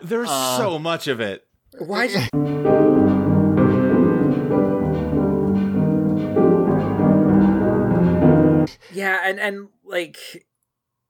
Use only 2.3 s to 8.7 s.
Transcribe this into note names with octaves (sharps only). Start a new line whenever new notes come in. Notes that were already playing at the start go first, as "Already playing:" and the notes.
D3
G#3 C4 D#4 G4
G1
G2 D#3
C3
F3 G#3 B3 D#4
D3
G3 D4 G4 B4
D#2
D3 G3
G2
D#3 B3
G#2
F3 G#3 D4 G4
G#1
G2 D#3 B3 D4
C2
B2 G#3
F2
D#3 B3 F4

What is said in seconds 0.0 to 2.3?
there's Uh, so much of it. Why?